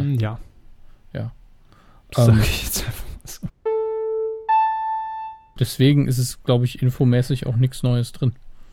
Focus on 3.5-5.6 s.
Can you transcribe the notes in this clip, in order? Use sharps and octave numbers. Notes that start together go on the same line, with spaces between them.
A4
A5